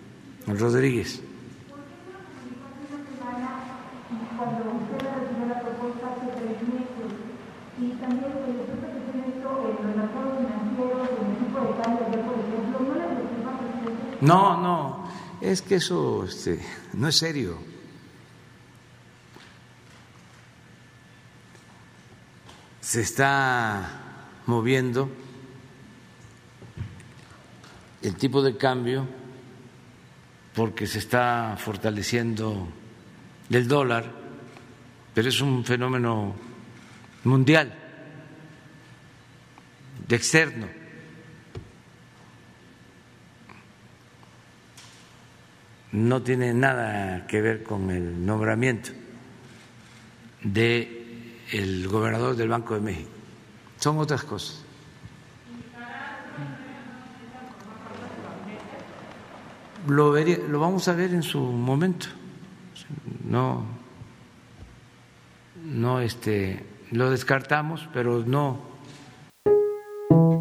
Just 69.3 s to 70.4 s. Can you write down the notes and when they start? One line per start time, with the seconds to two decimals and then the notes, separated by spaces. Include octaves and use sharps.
69.46 G#4
70.10 E3